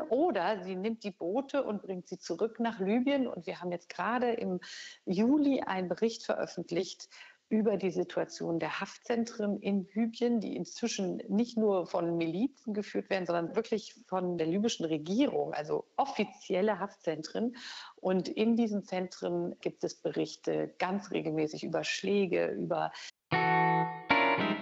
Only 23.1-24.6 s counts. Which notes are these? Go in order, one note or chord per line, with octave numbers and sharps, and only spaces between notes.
E3 F#4 A4
C#4 D4 E4 F4 A#4
F3 G3 G#3 D#4 E5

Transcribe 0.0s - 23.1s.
Oder sie nimmt die Boote und bringt sie zurück nach Libyen. Und wir haben jetzt gerade im Juli einen Bericht veröffentlicht über die Situation der Haftzentren in Libyen, die inzwischen nicht nur von Milizen geführt werden, sondern wirklich von der libyschen Regierung, also offizielle Haftzentren. Und in diesen Zentren gibt es Berichte ganz regelmäßig über Schläge, über